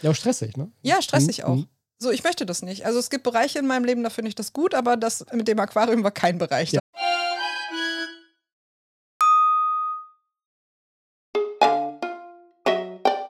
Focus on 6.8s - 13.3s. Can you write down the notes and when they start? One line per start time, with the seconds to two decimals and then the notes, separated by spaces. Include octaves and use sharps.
6.98 F4 F5 G5 F6
7.38 G#5 B5 G6
7.71 E4 F#6 G#6
9.21 D#6
11.35 G#4
11.61 D3 F5 G#5
12.02 F4
12.66 F#3 D#5 E5
13.05 D5 G5